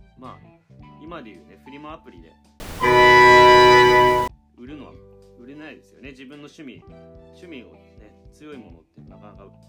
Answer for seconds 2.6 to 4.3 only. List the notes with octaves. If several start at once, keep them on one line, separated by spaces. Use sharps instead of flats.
B2 D#3 B5